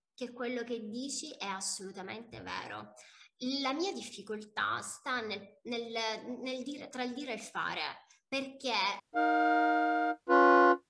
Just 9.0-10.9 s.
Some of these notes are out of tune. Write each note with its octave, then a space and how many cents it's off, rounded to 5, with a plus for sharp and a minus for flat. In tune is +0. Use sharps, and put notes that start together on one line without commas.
D#4 +0 A#4 +0 F5 +25
C#4 +0 F4 +15 B4 +0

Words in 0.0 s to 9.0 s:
che quello che dici è assolutamente vero. La mia difficoltà sta nel, nel, nel dire, tra il dire e il fare, perché